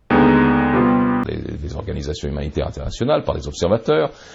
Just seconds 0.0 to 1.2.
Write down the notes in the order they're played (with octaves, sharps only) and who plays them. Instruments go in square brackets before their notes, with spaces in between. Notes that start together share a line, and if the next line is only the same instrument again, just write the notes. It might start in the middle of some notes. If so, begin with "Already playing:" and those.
[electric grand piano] D#2 D3 G#3 B3 D#4
C3 G3 B3 F4